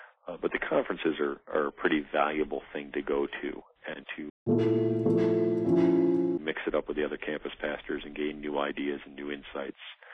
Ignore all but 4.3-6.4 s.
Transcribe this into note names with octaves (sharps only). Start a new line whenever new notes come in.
A#2 A3 E4
F3 A3 E4
F3 C#4 E4